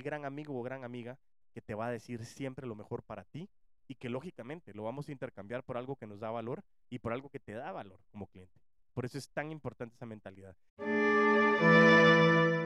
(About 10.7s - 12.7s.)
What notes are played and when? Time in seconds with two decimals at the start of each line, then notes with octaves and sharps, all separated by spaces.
10.82 A3 D4 G#4 D5
11.58 E3 A3 E4 B4 D5